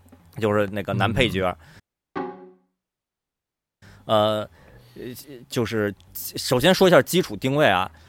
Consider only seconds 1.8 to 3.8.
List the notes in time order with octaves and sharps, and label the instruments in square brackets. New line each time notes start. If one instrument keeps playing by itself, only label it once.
[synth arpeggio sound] F#3 G3 C4 C#4 F#4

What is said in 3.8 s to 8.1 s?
呃。呃，就是首先说一下基础定位啊，